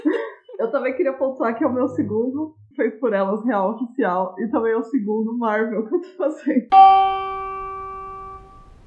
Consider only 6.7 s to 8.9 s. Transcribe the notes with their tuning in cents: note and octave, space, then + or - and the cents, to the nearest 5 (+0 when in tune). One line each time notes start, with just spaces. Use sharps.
G4 -25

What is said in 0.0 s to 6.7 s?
Eu também queria pontuar que é o meu segundo feito por elas real oficial e também é o segundo Marvel que eu tô fazendo.